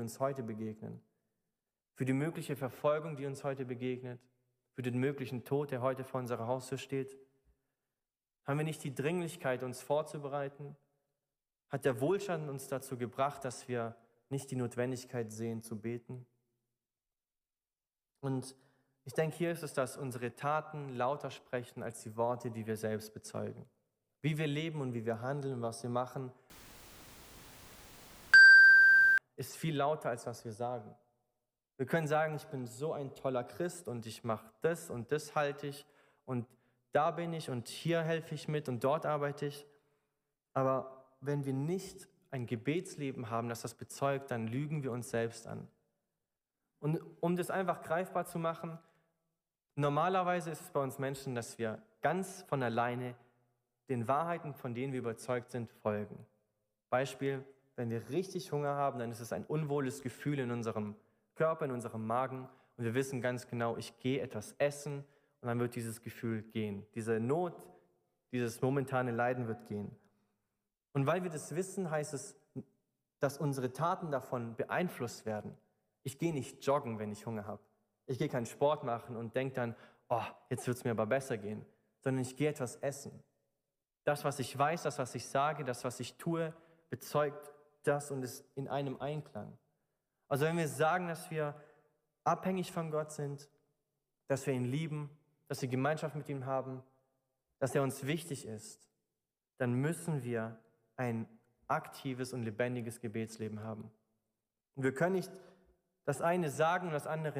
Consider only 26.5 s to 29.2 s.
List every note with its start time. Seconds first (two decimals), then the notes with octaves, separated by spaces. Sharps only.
28.34 G6